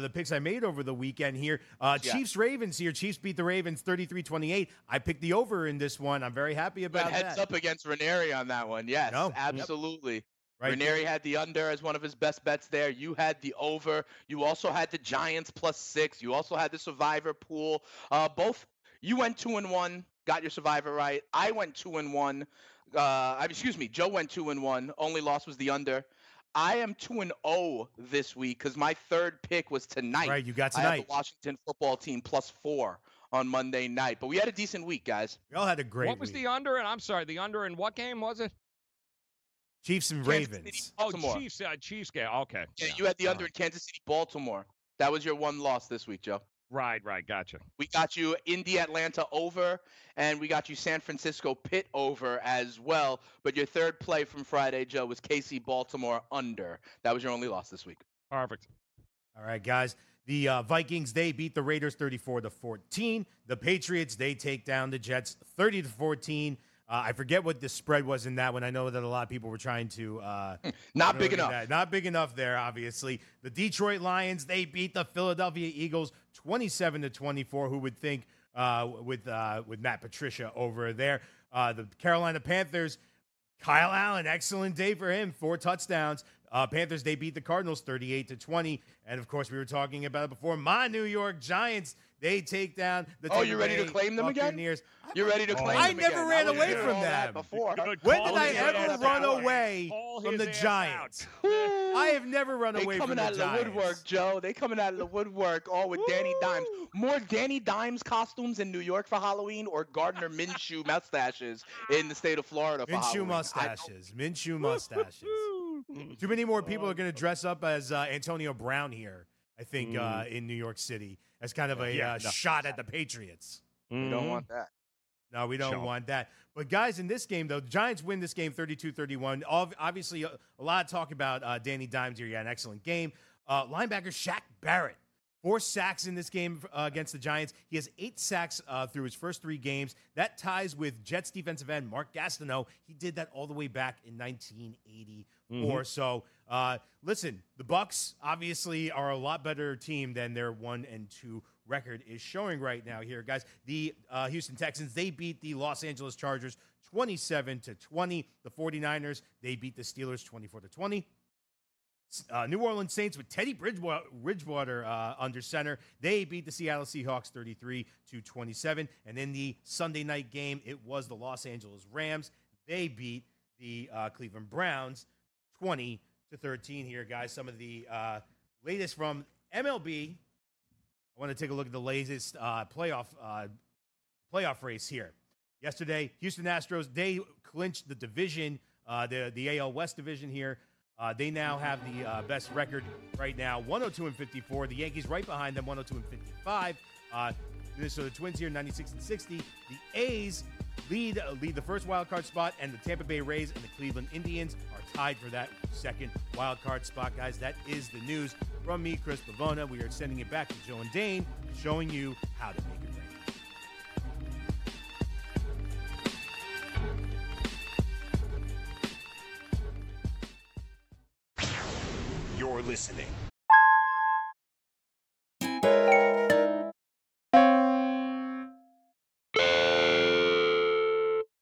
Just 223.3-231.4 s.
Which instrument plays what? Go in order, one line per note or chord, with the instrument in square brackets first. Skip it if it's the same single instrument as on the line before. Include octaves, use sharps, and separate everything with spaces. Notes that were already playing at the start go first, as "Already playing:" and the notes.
[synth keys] A5 C6 G#6
[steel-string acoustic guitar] C4 E4 G#5
[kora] G#3 E4 B4 [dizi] A#4 [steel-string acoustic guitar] C#5
[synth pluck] G5 C#7
[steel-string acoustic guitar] D#4 [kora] E4 [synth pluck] D5
[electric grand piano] C4 C#5 [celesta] F5
[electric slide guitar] A4 C5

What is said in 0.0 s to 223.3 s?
the picks I made over the weekend here. Uh, Yeah. Chiefs Ravens here. Chiefs beat the Ravens 33-28. I picked the over in this one. I'm very happy about heads that. up against Ranieri on that one. Yes, No. Yep. absolutely. Right Ranieri had the under as one of his best bets there. You had the over. You also had the Giants plus six. You also had the Survivor pool. Uh, both you went two and one, got your Survivor right. I went two and one. Uh, excuse me, Joe went two and one. Only loss was the under. I am two and zero this week because my third pick was tonight. Right, you got I have tonight. the Washington football team plus four on Monday night, but we had a decent week, guys. We all had a great What was week. the under? And I'm sorry, the under in what game was it? Chiefs and Kansas Ravens. City, Oh, Chiefs. Uh, Chiefs game. Okay. Yeah, you had the under right. in Kansas City, Baltimore. That was your one loss this week, Joe. Right, right. Gotcha. We got you Indy, Atlanta over, and we got you San Francisco Pitt over as well. But your third play from Friday, Joe, was KC Baltimore under. That was your only loss this week. Perfect. All right, guys. The uh, Vikings they beat the Raiders 34 to 14. The Patriots they take down the Jets 30 to 14. Uh, I forget what the spread was in that one. I know that a lot of people were trying to uh, Not big enough. that. Not big enough there, obviously. The Detroit Lions they beat the Philadelphia Eagles 27 to 24. Who would think uh, with uh, with Matt Patricia over there? Uh, the Carolina Panthers. Kyle Allen, excellent day for him. Four touchdowns. Uh, Panthers they beat the Cardinals 38 to 20, and of course we were talking about it before. My New York Giants they take down the. Oh, Tampa you ready to claim them again? Buccaneers. You're ready to claim I never again. ran away from that them. before. When did I ever run away from the Giants? I have never run away from the Giants. They coming out of the woodwork, Joe. They coming out of the woodwork, all with Danny Dimes. More Danny Dimes costumes in New York for Halloween, or Gardner Minshew mustaches in the state of Florida for Minshew Halloween. Mustaches. Minshew mustaches. Too many more people are going to dress up as uh, Antonio Brown here. I think uh, in New York City as kind of a Yeah, uh, no. shot at the Patriots. We don't want that. No, we don't Sure. want that. But guys, in this game though, the Giants win this game 32-31. Obviously, a, a lot of talk about uh, Danny Dimes here. He had an excellent game. Uh, linebacker Shaq Barrett, Four sacks in this game uh, against the Giants. He has eight sacks uh, through his first three games. That ties with Jets defensive end Mark Gastineau. He did that all the way back in 1984. So, uh, listen, the Bucs obviously are a lot better team than their one and two record is showing right now. Here, guys, the uh, Houston Texans they beat the Los Angeles Chargers 27 to 20. The 49ers they beat the Steelers 24 to 20. Uh, New Orleans Saints with Teddy Bridgewater, uh, under center. They beat the Seattle Seahawks 33 to 27. And in the Sunday night game, it was the Los Angeles Rams. They beat the uh, Cleveland Browns 20 to 13. Here, guys, some of the uh, latest from MLB. I want to take a look at the latest uh, playoff uh, playoff race here. Yesterday, Houston Astros they clinched the division, the the AL West division here. Uh, they now have the uh, best record right now, 102 and 54. The Yankees right behind them, 102 and 55. Uh, so the Twins here, 96 and 60. The A's lead uh, lead the first wild card spot, and the Tampa Bay Rays and the Cleveland Indians are tied for that second wild card spot, guys. That is the news from me, Chris Pavona. We are sending it back to Joe and Dane, showing you how to make it You're listening